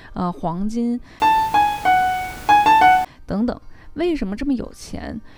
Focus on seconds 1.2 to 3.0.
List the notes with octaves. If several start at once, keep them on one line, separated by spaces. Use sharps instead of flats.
A5
G#5
F#5
G#5
A5
F#5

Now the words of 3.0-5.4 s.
等等。为什么这么有钱？